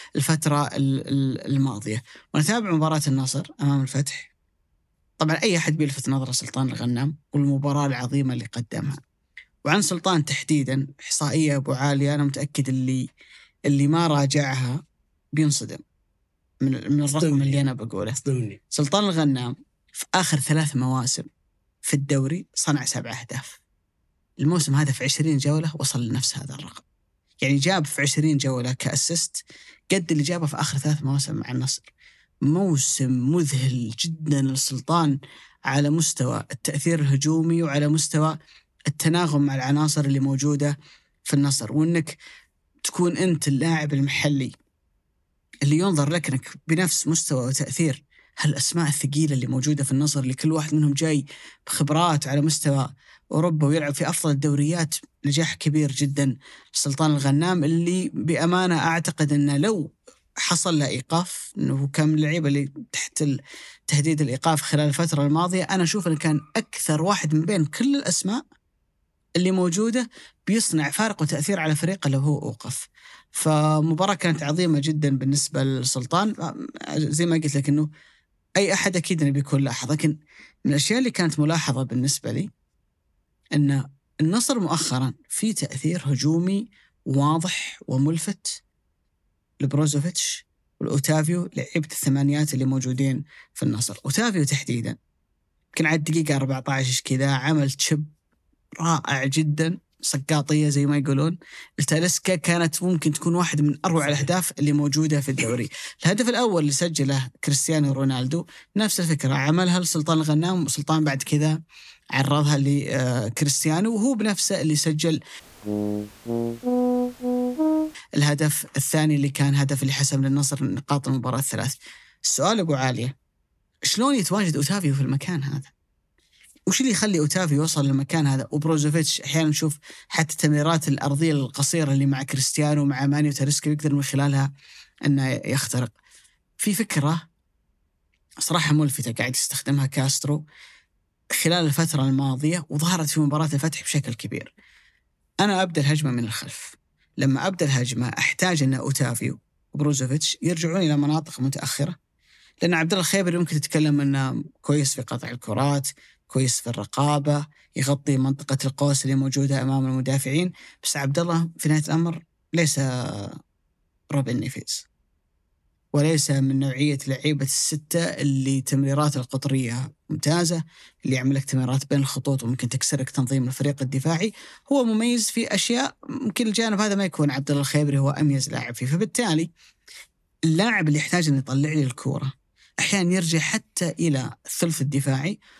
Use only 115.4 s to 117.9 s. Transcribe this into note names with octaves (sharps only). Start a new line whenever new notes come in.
G#2
A#2
B3
B3
D#4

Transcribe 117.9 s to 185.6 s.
الهدف الثاني اللي كان هدف اللي حسم للنصر نقاط المباراة الثلاث. السؤال أبو علي شلون يتواجد أوتافيو في المكان هذا؟ وش اللي يخلي أوتافيو يوصل للمكان هذا؟ وبروزوفيتش أحيانا نشوف حتى التمريرات الأرضية القصيرة اللي مع كريستيانو ومع ماني وتاليسكا يقدر من خلالها إنه يخترق. في فكرة صراحة ملفتة قاعد يستخدمها كاسترو خلال الفترة الماضية وظهرت في مباراة الفتح بشكل كبير. أنا أبدأ الهجمة من الخلف. لما أبدأ الهجمة أحتاج إن اوتافيو وبروزوفيتش يرجعون إلى مناطق متأخرة. لأن عبد الله الخيبري ممكن تتكلم إنه كويس في قطع الكرات كويس في الرقابة يغطي منطقة القوس اللي موجودة أمام المدافعين. بس عبد الله في نهاية الأمر ليس روبن نيفيز وليس من نوعية لعيبة الستة اللي تمريراته القطرية ممتازة اللي يعمل لك تمريرات بين الخطوط وممكن تكسرك تنظيم الفريق الدفاعي. هو مميز في أشياء ممكن الجانب هذا ما يكون عبد الله الخيبري هو أميز لاعب فيه. فبالتالي اللاعب اللي يحتاج أن يطلع لي الكورة أحيانا يرجع حتى إلى الثلث الدفاعي